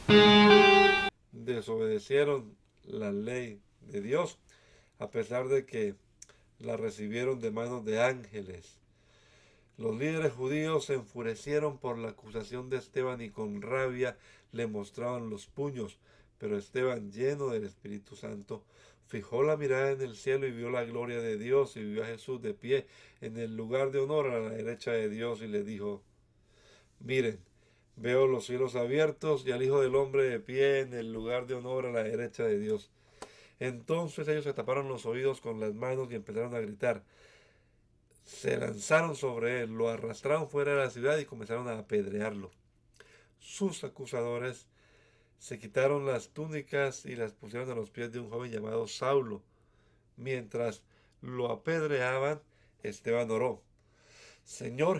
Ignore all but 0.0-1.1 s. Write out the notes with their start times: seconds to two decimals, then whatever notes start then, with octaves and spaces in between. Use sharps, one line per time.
0.10 G#3
0.50 G4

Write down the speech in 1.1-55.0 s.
desobedecieron la ley de Dios, a pesar de que la recibieron de manos de ángeles. Los líderes judíos se enfurecieron por la acusación de Esteban y con rabia le mostraban los puños, pero Esteban, lleno del Espíritu Santo, fijó la mirada en el cielo y vio la gloria de Dios y vio a Jesús de pie en el lugar de honor a la derecha de Dios y le dijo, miren, veo los cielos abiertos y al Hijo del Hombre de pie en el lugar de honor a la derecha de Dios. Entonces ellos se taparon los oídos con las manos y empezaron a gritar. Se lanzaron sobre él, lo arrastraron fuera de la ciudad y comenzaron a apedrearlo. Sus acusadores se quitaron las túnicas y las pusieron a los pies de un joven llamado Saulo. Mientras lo apedreaban, Esteban oró. Señor